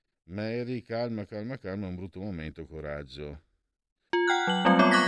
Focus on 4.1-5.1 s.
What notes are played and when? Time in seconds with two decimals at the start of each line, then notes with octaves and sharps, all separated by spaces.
4.13 F4
4.28 F#5 G5 F6 F#6
4.47 F#3 F#7
4.65 F#3 G3 A3 C4 F4
4.79 B3 F4 C#5 D6
4.91 C#6 D6 F#6 G#6 A#6 B6